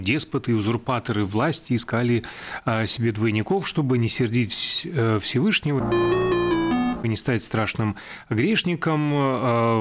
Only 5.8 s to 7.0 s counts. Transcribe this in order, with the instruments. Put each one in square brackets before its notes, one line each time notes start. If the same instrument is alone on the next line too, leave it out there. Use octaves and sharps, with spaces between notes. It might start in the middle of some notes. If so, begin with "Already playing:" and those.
Already playing: [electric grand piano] A#1 A#2 F3 G#3
[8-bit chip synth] F4
F#4
F4
E4
B3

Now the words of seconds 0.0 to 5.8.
деспоты и узурпаторы власти искали а, себе двойников, чтобы не сердить э, Всевышнего,